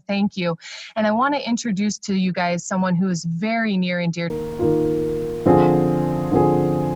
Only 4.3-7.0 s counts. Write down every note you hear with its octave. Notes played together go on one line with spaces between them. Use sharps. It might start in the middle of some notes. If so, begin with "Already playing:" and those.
Already playing: D#3 A#3
D#3 A#3 F4
D3 F3 C4 F4 G#4
D3 F3 C4 F4 G#4